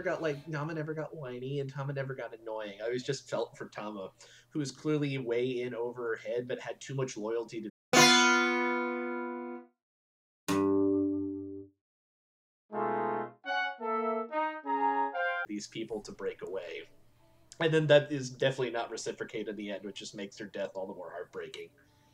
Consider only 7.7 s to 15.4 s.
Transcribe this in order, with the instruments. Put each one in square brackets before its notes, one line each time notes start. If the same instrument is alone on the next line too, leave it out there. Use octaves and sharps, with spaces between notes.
[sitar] B3 F4
[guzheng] G2
[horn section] B2 G#3 A3 D#4 F4 A4
C#4 F#5
A#3 A4 E5
D#4
C#4 G#4 A#5
C5 F5 G5